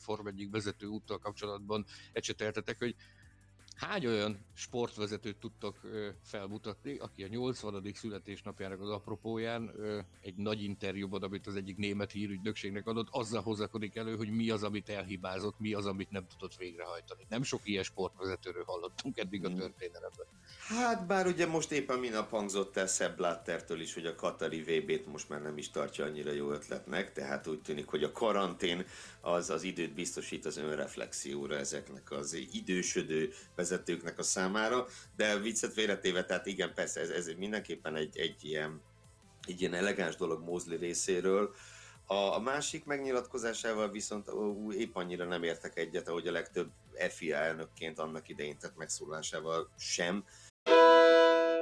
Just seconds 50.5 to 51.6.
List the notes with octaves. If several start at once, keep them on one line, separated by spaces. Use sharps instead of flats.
E4 B4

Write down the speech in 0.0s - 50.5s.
Form 1 vezető úttal kapcsolatban ecseteltetek, hogy Hány olyan sportvezetőt tudtak felmutatni, aki a 80. születésnapjának az apropóján egy nagy interjúban, amit az egyik német hírügynökségnek adott, azzal hozakodik elő, hogy mi az, amit elhibázott, mi az, amit nem tudott végrehajtani. Nem sok ilyen sportvezetőről hallottunk eddig a mm. történelemben. Hát bár ugye most éppen minap hangzott el Seb Blattertől is, hogy a Katari VB-t most már nem is tartja annyira jó ötletnek, tehát úgy tűnik, hogy a karantén az az időt biztosít az önreflexióra ezeknek az idősödő vezetőknek a számára, de viccet félretéve, tehát igen, persze ez, ez mindenképpen egy, egy, ilyen, egy ilyen elegáns dolog Mózli részéről, a, a másik megnyilatkozásával viszont ó, épp annyira nem értek egyet, ahogy a legtöbb FIA elnökként annak idején tett megszólásával sem.